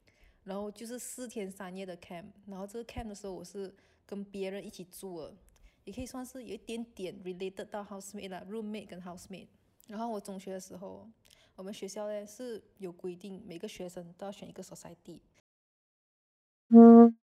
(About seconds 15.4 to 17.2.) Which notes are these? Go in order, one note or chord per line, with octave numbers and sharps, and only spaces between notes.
A#3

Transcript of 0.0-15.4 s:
然后就是四天三夜的 camp，然后这个 camp 的时候我是跟别人一起住了，也可以算是有一点点 related 到 housemate 啦，roommate 跟 housemate。然后我中学的时候，我们学校呢是有规定每个学生都要选一个 society，